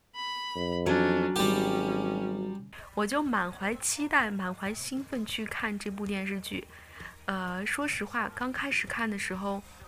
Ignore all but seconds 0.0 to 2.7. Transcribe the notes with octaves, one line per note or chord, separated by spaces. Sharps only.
B5
F2
F#3 C#4 D4
G#1 G3 C#4 G4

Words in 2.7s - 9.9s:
我就满怀期待、满怀兴奋去看这部电视剧。呃，说实话，刚开始看的时候，